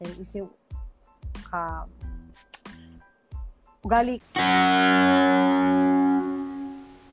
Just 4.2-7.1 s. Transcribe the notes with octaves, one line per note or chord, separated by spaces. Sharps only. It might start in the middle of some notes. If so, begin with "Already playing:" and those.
C#4 F#4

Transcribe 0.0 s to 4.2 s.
akin is yung uh, ugali